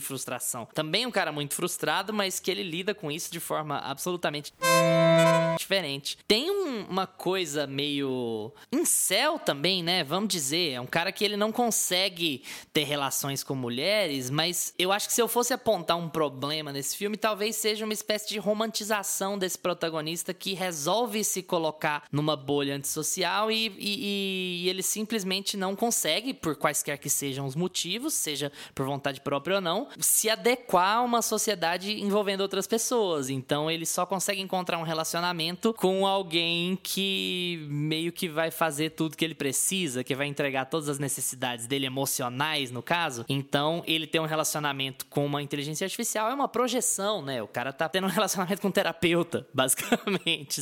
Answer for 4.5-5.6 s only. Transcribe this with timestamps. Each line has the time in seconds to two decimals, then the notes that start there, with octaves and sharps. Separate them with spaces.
4.63 E3 E4 C5
5.18 B4
5.25 C5
5.32 B4